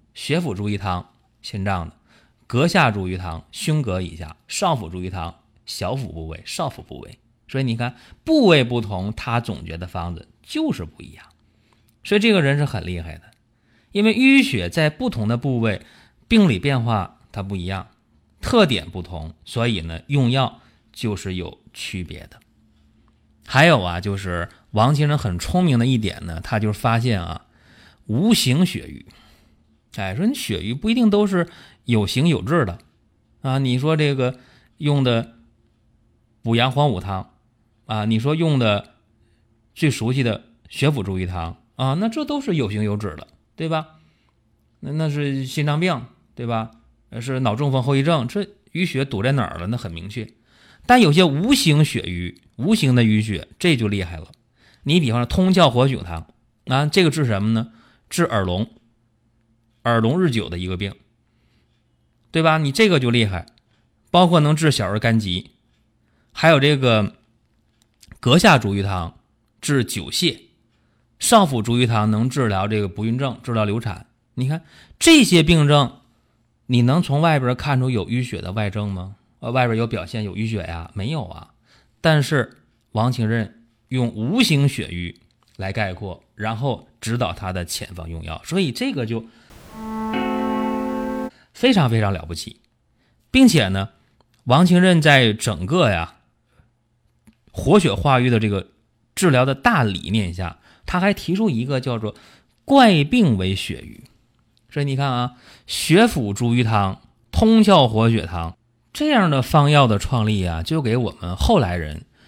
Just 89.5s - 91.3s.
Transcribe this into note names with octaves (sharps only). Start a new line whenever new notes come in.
A3
C4 F#4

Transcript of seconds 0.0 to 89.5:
血府逐瘀汤，心脏的；膈下逐瘀汤，胸膈以下；少府逐瘀汤，小腹部位、少腹部位。所以你看，部位不同，他总结的方子就是不一样。所以这个人是很厉害的，因为淤血在不同的部位，病理变化它不一样，特点不同，所以呢，用药就是有区别的。还有啊，就是王先生很聪明的一点呢，他就发现啊，无形血瘀。哎，说你血瘀不一定都是有形有质的啊。你说这个用的补阳还五汤。啊，你说用的最熟悉的血府逐瘀汤啊，那这都是有形有质的，对吧？那那是心脏病，对吧？是脑中风后遗症，这淤血堵在哪儿了？那很明确。但有些无形血瘀、无形的淤血，这就厉害了。你比方说通窍活血汤啊，这个治什么呢？治耳聋、耳聋日久的一个病，对吧？你这个就厉害，包括能治小儿肝疾，还有这个。膈下逐瘀汤治久泻，少府逐瘀汤能治疗这个不孕症，治疗流产。你看这些病症，你能从外边看出有淤血的外症吗？呃，外边有表现有淤血呀？没有啊。但是王清任用无形血瘀来概括，然后指导他的前方用药，所以这个就